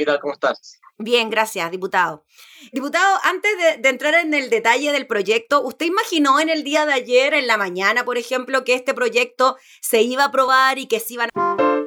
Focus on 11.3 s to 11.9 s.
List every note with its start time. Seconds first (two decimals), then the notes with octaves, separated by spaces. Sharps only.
11.36 G3 F4
11.58 D4 F4 A4 C5